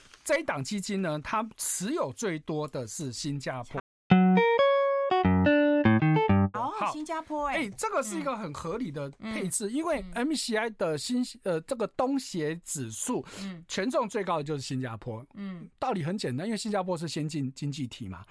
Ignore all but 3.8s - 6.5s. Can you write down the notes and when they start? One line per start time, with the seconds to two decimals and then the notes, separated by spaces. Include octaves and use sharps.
4.11 F#3
4.37 A#4
4.59 C#5
5.11 F#4
5.25 F#2
5.46 D4
5.85 A2
6.02 D#3
6.16 A4
6.29 G2